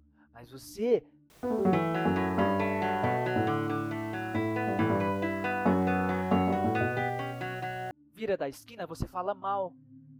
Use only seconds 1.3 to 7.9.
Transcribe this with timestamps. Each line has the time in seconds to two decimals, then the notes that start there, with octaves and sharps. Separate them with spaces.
1.43 B3
1.50 A3
1.58 G3
1.65 F#3
1.72 E3 A3
1.94 F#3
2.05 F#2
2.16 A2
2.38 G2 C#4
2.59 A3
2.82 F#3
3.03 B2 A3
3.26 F#3
3.36 A2
3.47 D3
3.70 D3
3.91 A3
4.13 F#3
4.34 A2 E4
4.56 B3
4.67 G2
4.79 A2 E3
4.90 G2
5.00 B4
5.22 E4
5.44 B3
5.66 F#2 F#4
5.87 B3
6.09 F#3
6.31 F#2 C#5
6.47 G2
6.52 F#4
6.64 A2
6.75 B3
6.81 B2
6.97 B2 G4
7.19 C#4
7.41 F#3
7.62 F#3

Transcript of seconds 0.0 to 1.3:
Mas você